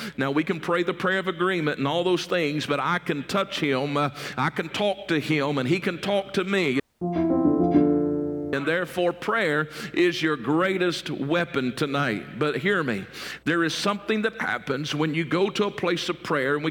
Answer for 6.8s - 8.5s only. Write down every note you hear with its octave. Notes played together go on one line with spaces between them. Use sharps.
F3
E4
C4
D3
F3
D3